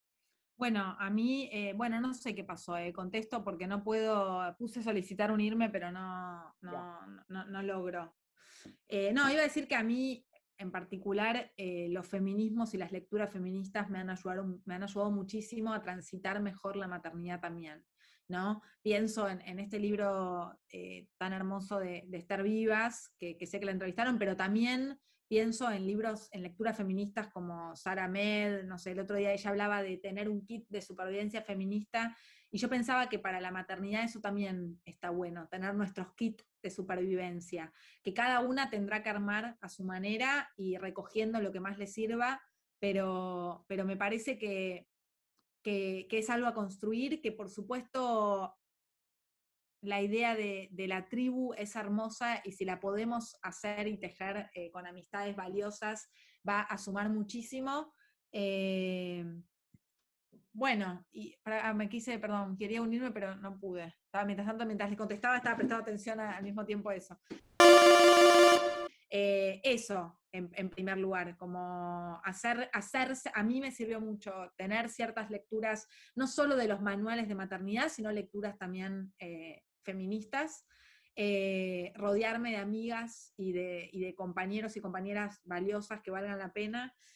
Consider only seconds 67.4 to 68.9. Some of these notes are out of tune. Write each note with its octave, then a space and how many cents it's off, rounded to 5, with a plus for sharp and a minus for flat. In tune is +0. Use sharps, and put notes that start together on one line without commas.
F4 -5 D5 +0